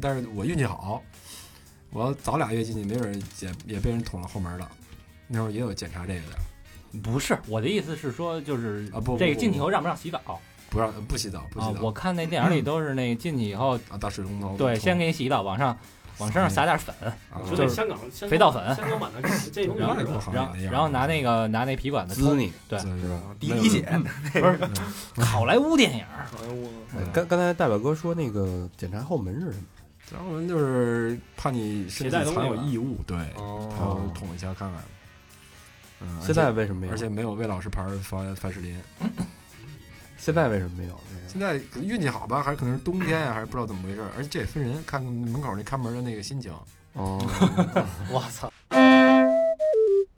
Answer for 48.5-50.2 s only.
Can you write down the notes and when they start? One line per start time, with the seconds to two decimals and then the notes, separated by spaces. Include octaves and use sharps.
48.73 C4 E5
48.82 D#5
48.90 E5
49.60 D#5
49.74 A4
49.87 G4